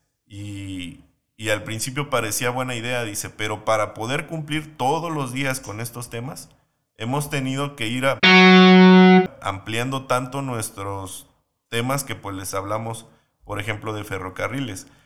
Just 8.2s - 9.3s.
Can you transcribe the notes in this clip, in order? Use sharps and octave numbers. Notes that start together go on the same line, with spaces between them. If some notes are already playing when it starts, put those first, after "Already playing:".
F#3